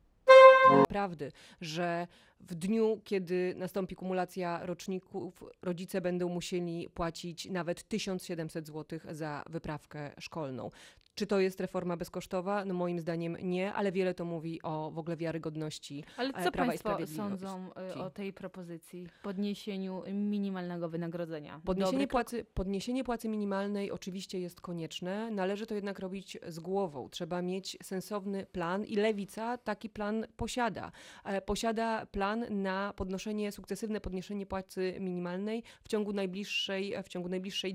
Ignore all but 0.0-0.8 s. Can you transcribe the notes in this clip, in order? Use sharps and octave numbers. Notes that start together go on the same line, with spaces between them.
C5
C#3 F#3 A#3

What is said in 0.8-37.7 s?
prawdy, że w dniu, kiedy nastąpi kumulacja roczników, rodzice będą musieli płacić nawet 1700 zł za wyprawkę szkolną. Czy to jest reforma bezkosztowa? No moim zdaniem nie, ale wiele to mówi o w ogóle wiarygodności Ale e, co Prawa Państwo sądzą e, o tej propozycji podniesieniu minimalnego wynagrodzenia? Podniesienie płacy, podniesienie płacy minimalnej oczywiście jest konieczne, należy to jednak robić z głową. Trzeba mieć sensowny plan i Lewica taki plan posiada. E, posiada plan na podnoszenie, sukcesywne podniesienie płacy minimalnej w ciągu najbliższej, w ciągu najbliższej